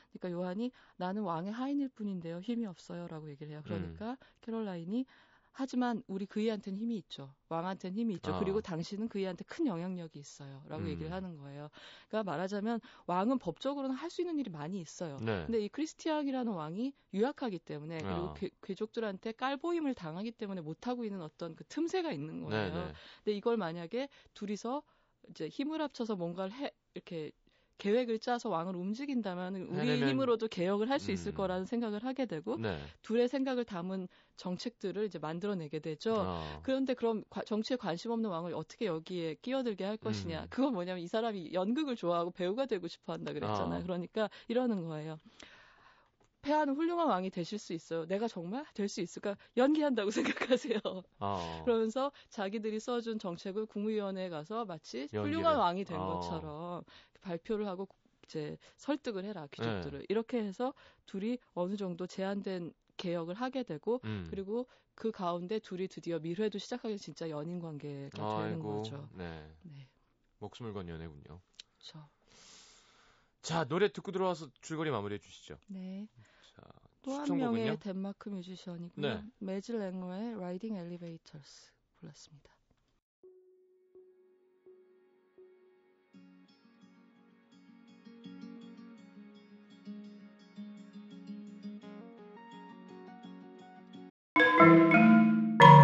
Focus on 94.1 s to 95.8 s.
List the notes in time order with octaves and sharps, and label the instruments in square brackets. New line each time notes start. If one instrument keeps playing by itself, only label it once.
[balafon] D#4 B4
E3 G3 E4
A3 D#4
D3 F3 B5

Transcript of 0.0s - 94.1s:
그러니까 요한이 나는 왕의 하인일 뿐인데요. 힘이 없어요라고 얘기를 해요. 그러니까 음. 캐롤라인이 하지만 우리 그이한테는 힘이 있죠. 왕한테는 힘이 있죠. 아. 그리고 당신은 그이한테 큰 영향력이 있어요. 라고 음. 얘기를 하는 거예요. 그러니까 말하자면 왕은 법적으로는 할 수 있는 일이 많이 있어요. 네. 근데 이 크리스티앙이라는 왕이 유약하기 때문에 그리고 아. 괴, 괴족들한테 깔보임을 당하기 때문에 못하고 있는 어떤 그 틈새가 있는 거예요. 네, 네. 근데 이걸 만약에 둘이서 이제 힘을 합쳐서 뭔가를 해 이렇게 계획을 짜서 왕을 움직인다면 우리 해내면- 힘으로도 개혁을 할 수 있을 음. 거라는 생각을 하게 되고 네. 둘의 생각을 담은 정책들을 이제 만들어내게 되죠. 어. 그런데 그럼 과- 정치에 관심 없는 왕을 어떻게 여기에 끼어들게 할 것이냐. 음. 그건 뭐냐면 이 사람이 연극을 좋아하고 배우가 되고 싶어 한다 그랬잖아요. 어. 그러니까 이러는 거예요. 폐하는 훌륭한 왕이 되실 수 있어요. 내가 정말 될 수 있을까? 연기한다고 생각하세요. 어. 그러면서 자기들이 써준 정책을 국무위원회에 가서 마치 연기를. 훌륭한 왕이 된 어. 것처럼 발표를 하고 이제 설득을 해라 귀족들을 네. 이렇게 해서 둘이 어느 정도 제한된 개혁을 하게 되고 음. 그리고 그 가운데 둘이 드디어 밀회도 시작하게 진짜 연인 관계가 되는 아이고. 거죠. 네. 네, 목숨을 건 연애군요. 그렇죠. 자, 노래 듣고 들어와서 줄거리 마무리해 주시죠. 네. 자, 또한 추천곡은요? 명의 덴마크 뮤지션이고요. 네. 매질 랭어의 Riding Elevators 불렀습니다.